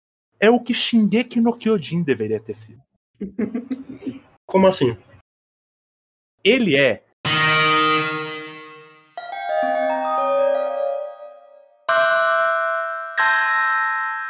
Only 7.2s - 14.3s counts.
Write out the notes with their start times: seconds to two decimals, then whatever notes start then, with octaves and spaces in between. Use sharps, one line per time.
7.26 D#3
9.17 F5
9.32 G5
9.49 D#5
9.63 C4
9.75 G5
9.90 A#5
10.05 D#6
10.18 C#5
10.39 D5
10.55 F5
11.89 E5 C6 D6 E6 F#6 G6
13.18 A5 C6 E6 G6 G#6 A#6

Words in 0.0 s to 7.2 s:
é o que Shingeki no Kyojin deveria ter sido. Como assim? Ele é